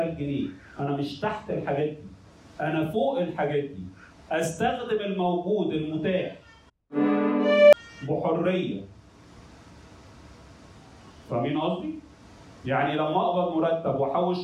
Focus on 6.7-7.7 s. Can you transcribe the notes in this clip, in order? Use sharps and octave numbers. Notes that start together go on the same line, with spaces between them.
D3 G#3 B3 D4
D5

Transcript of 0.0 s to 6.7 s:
الجنيه. أنا مش تحت الحاجات دي. أنا فوق الحاجات دي. أستخدم الموجود المتاح